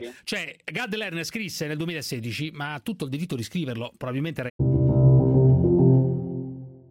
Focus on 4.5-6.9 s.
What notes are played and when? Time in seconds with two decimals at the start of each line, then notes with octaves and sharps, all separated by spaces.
4.59 C2
4.73 C2
4.89 C2
5.03 C3
5.19 C3
5.34 C3
5.49 F2
5.64 F3
5.78 C3